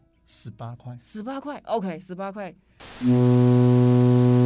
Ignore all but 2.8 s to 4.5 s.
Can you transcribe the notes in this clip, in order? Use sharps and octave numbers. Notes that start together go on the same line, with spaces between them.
B2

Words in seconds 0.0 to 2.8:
十八块。十八块，OK，十八块。